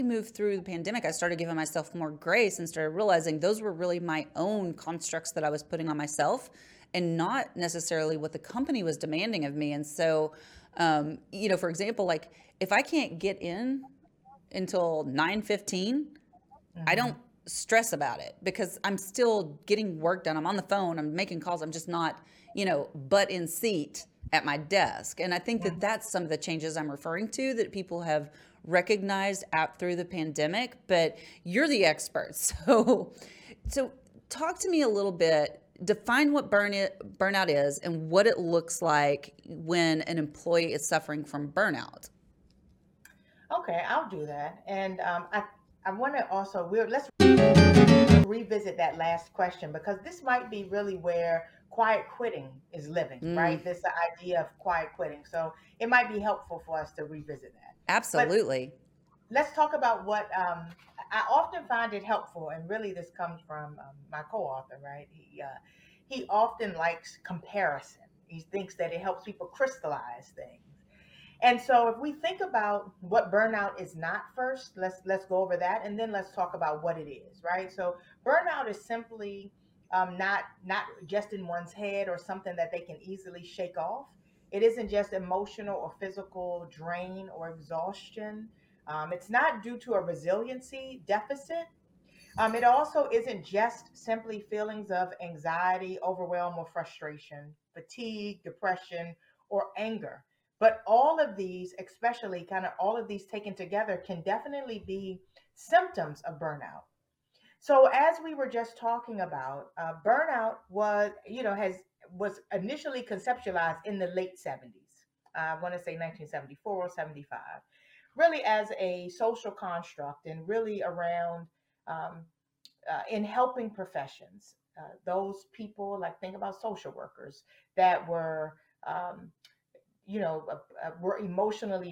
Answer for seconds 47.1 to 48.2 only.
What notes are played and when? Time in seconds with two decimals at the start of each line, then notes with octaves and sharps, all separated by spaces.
47.20 C4 F#4 G4
47.37 D2 G#3 C#5 E5 G5
47.55 F2 F3 G#3 D4 B4 G5
47.73 A2 C#3 F#3 G#3 B3 G4
47.87 A#3 C#4 A4 B4
48.07 E2 B2 A3 A#3 D5